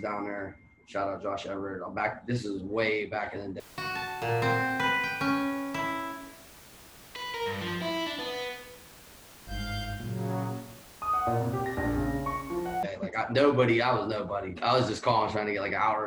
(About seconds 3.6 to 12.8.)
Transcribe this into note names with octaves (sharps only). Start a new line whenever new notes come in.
F#4
A5
A#2
C4
B4
G5
C#4
E4
B4
A#4
G2
F3
E4
D4
B3
G1 G#2 F5 G6
A#2 C#3 F#3
D#6
F#5
A#2
C3
G4
A#6
A#1
C#3
C#6
F3
F#5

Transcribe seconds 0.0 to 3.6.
down there. Shout out Josh Everett. I'm back. This is way back in the